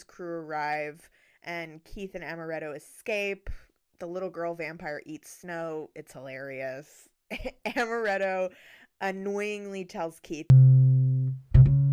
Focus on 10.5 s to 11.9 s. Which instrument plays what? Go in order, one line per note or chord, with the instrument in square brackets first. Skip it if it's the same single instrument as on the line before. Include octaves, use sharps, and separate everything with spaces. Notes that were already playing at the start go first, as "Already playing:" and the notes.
Already playing: [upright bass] C3
C3
C#3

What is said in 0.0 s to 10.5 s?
crew arrive, and Keith and Amaretto escape. The little girl vampire eats Snow. It's hilarious. Amaretto annoyingly tells Keith